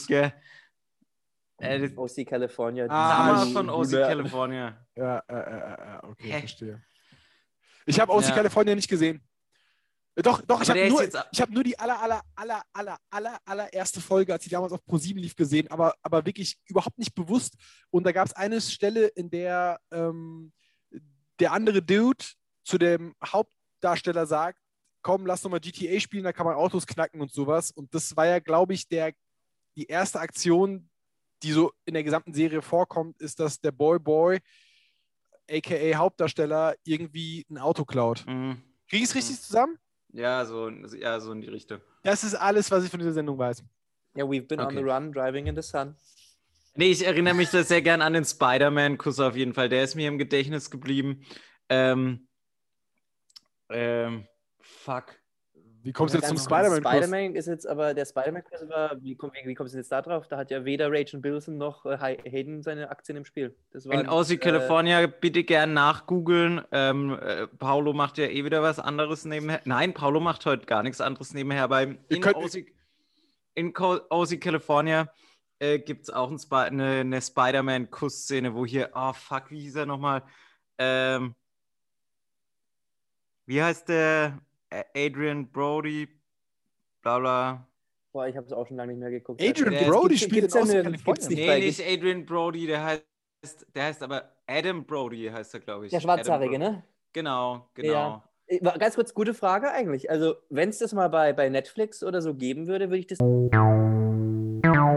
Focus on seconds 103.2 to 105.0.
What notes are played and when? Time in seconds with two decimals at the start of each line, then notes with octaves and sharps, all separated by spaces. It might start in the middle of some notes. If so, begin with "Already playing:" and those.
Already playing: B2
103.53 A2
104.64 E3
104.74 D3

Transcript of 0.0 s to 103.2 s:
gut, gell? Äh, das OC California. Ah, Summer von OC California. Ja, äh, äh, äh, okay, Hä? verstehe. Ich habe OC Ja. California nicht gesehen. Doch, doch, ich habe nur, ich hab nur die aller, aller, aller, aller, aller, allererste Folge, als die damals auf Pro7 lief, gesehen, aber, aber wirklich überhaupt nicht bewusst. Und da gab es eine Stelle, in der ähm, der andere Dude zu dem Hauptdarsteller sagt, komm, lass doch mal GTA spielen, da kann man Autos knacken und sowas. Und das war ja, glaube ich, der, die erste Aktion, die so in der gesamten Serie vorkommt, ist, dass der Boy Boy, aka Hauptdarsteller, irgendwie ein Auto klaut. Mhm. Kriege ich es richtig zusammen? Ja, so, ja, so in die Richtung. Das ist alles, was ich von dieser Sendung weiß. Ja, we've been on Okay. the run, driving in the sun. Nee, ich erinnere mich da sehr gern an den Spider-Man-Kuss auf jeden Fall. Der ist mir im Gedächtnis geblieben. Ähm, ähm, fuck. Wie kommst du jetzt zum Spider-Man? Spider-Man ist jetzt aber, der Spider-Man-Kurs war, wie, komm, wie, wie kommst du jetzt da drauf? Da hat ja weder Rachel Bilson noch äh, Hay- Hayden seine Aktien im Spiel. Das war, In OC äh, California bitte gern nachgoogeln. Ähm, äh, Paulo macht ja eh wieder was anderes nebenher. Nein, Paulo macht heute gar nichts anderes nebenher. Beim in könnt- OC, in OC California äh, gibt es auch ein Spi eine, eine Spider-Man-Kussszene, wo hier, oh fuck, wie hieß er nochmal? Ähm, wie heißt der? Adrian Brody, bla bla. Boah, ich habe es auch schon lange nicht mehr geguckt. Adrian Ja, es Brody gibt- spielt gibt's in gibt's nicht Nee, bei- nicht Adrian Brody, der heißt, der heißt aber Adam Brody, heißt er, glaube ich. Der Schwarzhaarige, ne? Genau, genau. Ja. Äh, war- Ganz kurz, gute Frage eigentlich. Also, wenn es das mal bei, bei Netflix oder so geben würde, würde ich das